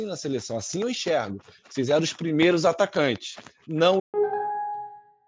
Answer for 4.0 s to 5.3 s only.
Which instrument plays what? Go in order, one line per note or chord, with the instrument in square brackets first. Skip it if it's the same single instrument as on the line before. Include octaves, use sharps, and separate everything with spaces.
[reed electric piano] G#4
G5
G#5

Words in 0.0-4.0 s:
na seleção, assim eu enxergo. Vocês eram os primeiros atacantes, não